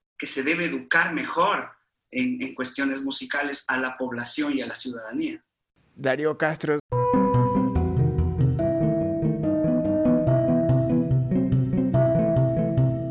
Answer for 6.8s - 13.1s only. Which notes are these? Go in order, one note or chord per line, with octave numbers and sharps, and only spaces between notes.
B2 B4 B5
G3 C4
B2
G3 C4
E2 F#4 F#5
C3 D#3
E2
C3 D#3
G2 E4 E5
D#3 A3
G2
D#3 A3
G2 D#4 D#5
E3 B3
G2 D#4 D#5
E3 B3
C3 E4 E5
E3 B3
C3
E3 B3
C3
F#3 C4
C3
F#3 C4
C3 E4 E5
E3 A3
C3
E3 A3
C3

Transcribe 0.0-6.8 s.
que se debe educar mejor en, cuestiones musicales a la población y a la ciudadanía. Darío Castro,